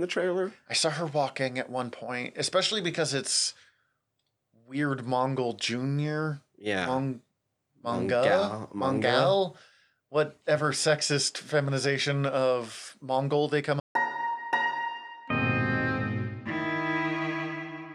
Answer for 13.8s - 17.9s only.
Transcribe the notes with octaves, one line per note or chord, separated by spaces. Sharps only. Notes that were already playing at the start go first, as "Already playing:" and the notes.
A#5
A#5
D#1 G#2 B2 C4 D#5
D#3 E4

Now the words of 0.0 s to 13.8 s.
the trailer. I saw her walking at one point, especially because it's weird Mongol Junior, Yeah. Mong, Mongal, whatever sexist feminization of Mongul they come